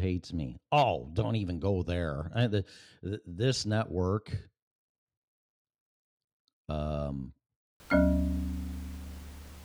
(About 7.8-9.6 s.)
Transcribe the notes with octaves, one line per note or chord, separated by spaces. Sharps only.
D2 F#3 C#4 F6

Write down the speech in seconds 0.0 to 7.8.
hates me. Oh, don't even go there. I, the, th- this network um,